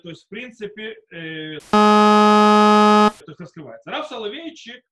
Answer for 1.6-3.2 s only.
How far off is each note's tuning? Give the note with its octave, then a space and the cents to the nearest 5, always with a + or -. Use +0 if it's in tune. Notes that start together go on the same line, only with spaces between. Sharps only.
G#3 +25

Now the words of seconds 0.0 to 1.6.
то есть, в принципе, э,